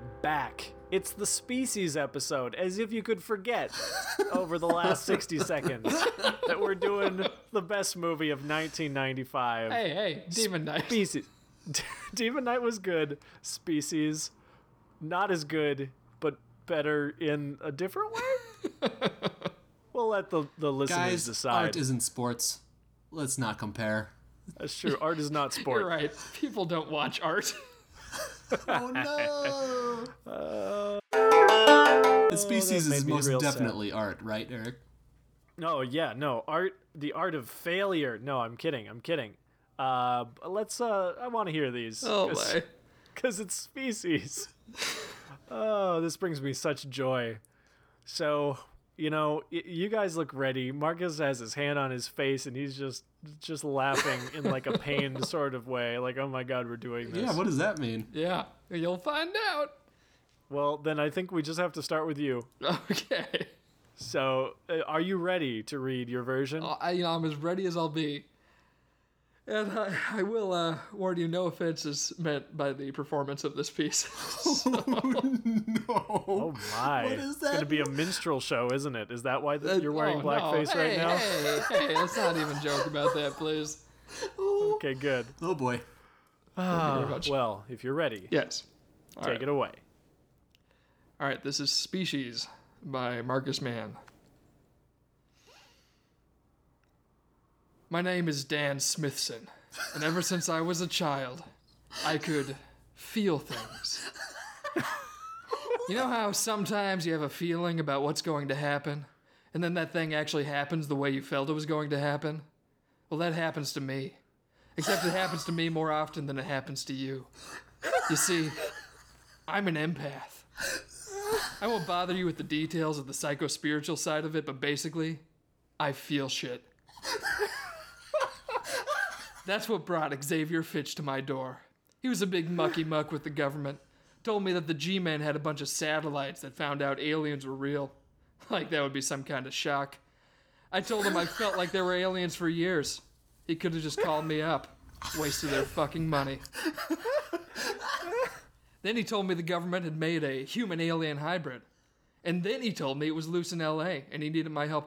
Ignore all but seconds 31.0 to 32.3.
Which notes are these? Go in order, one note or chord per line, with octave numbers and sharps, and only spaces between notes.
C3 A4
E3
G4
A3 A4
D4
C3 A4
G3